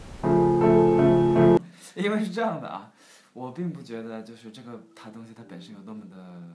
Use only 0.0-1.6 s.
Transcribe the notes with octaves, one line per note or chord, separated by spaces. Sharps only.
C#3 F3 A3
C#3 F3 A3 A4
C#3 F3 A3
C#3 F3 A3